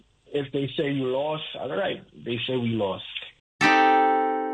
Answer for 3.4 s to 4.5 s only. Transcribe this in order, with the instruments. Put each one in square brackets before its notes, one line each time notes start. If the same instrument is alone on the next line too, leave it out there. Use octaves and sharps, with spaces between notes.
[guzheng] C4 D#4 G4 A4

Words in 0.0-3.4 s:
If they say you lost, all right, they say we lost.